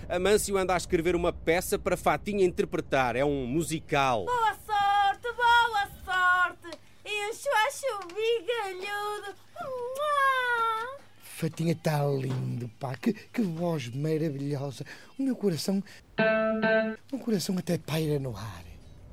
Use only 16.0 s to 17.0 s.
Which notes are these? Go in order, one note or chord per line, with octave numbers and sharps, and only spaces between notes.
A3
A3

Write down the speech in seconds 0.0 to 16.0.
Amâncio anda a escrever uma peça para Fatinha interpretar. É um musical. Boa sorte, boa sorte! Encho acho bigalhudo! Mua! Fatinha está lindo, pá. Que, que voz maravilhosa. O meu coração,